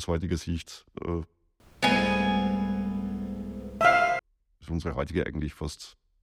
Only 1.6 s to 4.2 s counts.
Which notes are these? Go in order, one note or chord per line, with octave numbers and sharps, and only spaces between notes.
C2 G#2 A3 B3 G#5
C3 C5 E5 F5 D#6